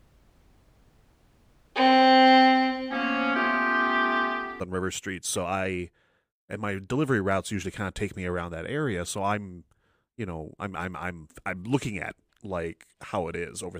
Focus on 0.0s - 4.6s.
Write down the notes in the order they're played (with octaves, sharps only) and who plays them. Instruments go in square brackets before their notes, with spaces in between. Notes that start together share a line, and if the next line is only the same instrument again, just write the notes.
[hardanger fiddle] C4
[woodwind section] F3 A#3 B3 C#4
A3 B3 C#4 F4 G4